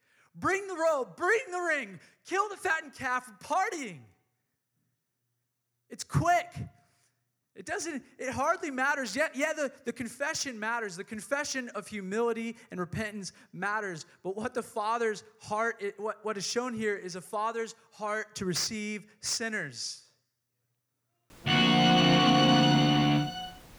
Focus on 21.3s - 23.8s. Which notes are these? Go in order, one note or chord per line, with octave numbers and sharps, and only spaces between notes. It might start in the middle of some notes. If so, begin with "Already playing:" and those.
D2 F3 A#3 C4 F#4 F#5 F#6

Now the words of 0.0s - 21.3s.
bring the robe, bring the ring, kill the fattened calf, partying. It's quick. It doesn't, it hardly matters. Yet, yeah, the, the confession matters. The confession of humility and repentance matters. But what the Father's heart, what, what is shown here is a Father's heart to receive sinners.